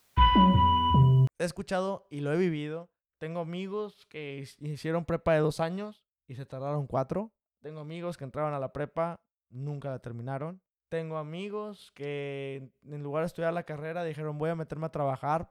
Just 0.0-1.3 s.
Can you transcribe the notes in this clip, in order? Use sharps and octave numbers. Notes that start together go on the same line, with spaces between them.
A#1 B5
F#3
E2 B5
C3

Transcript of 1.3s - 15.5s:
He escuchado y lo he vivido. Tengo amigos que hicieron prepa de dos años y se tardaron cuatro. Tengo amigos que entraron a la prepa, nunca la terminaron. Tengo amigos que en lugar de estudiar la carrera dijeron voy a meterme a trabajar